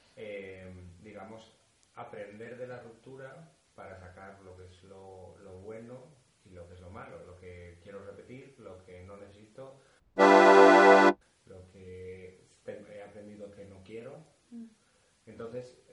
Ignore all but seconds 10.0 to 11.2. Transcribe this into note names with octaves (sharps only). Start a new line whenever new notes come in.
G3 D4 F4 G4 B4 E5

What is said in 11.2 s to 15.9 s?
lo que he aprendido que no quiero. Mm. Entonces,